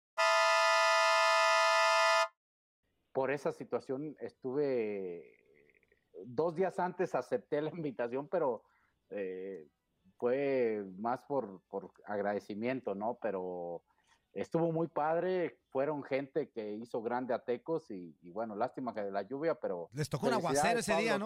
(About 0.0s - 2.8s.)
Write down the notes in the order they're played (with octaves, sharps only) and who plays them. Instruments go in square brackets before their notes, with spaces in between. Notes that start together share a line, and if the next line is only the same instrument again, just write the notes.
[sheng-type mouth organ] E5 A5 B5 C6 D#6 F6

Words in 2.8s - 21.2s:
Por esa situación estuve dos días antes acepté la invitación, pero eh, fue más por, por agradecimiento, ¿no? Pero estuvo muy padre, fueron gente que hizo grande a Tecos y, y bueno, lástima que de la lluvia, pero... Les tocó un aguacero ese día, ¿no?